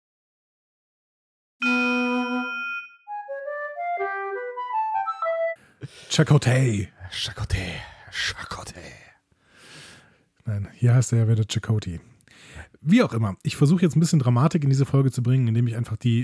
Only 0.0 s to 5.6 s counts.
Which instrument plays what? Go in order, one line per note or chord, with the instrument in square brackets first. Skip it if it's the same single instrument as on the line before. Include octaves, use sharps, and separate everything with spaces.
[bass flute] B3 [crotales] F6 D#7
[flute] G#5
C#5
D5
F5
G4
B4
B5
A5
G5
E6
E5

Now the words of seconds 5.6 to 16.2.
Chakotay. Chakotay. Chakotay. Nein, hier heißt er ja wieder Chakotay. Wie auch immer. Ich versuche jetzt ein bisschen Dramatik in diese Folge zu bringen, indem ich einfach die